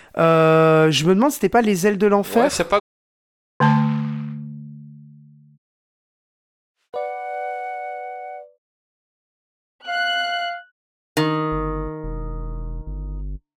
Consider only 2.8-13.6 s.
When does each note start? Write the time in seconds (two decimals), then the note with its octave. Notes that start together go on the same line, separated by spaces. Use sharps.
3.60 D3 A3 A5
6.94 B4 D5 F#5
9.88 F5 F#6
11.17 D#3
11.51 G1
12.03 E1
12.86 G1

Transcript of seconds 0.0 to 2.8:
euh, je me demande, c'était pas les ailes de l'enfer Ouais, c'est pas.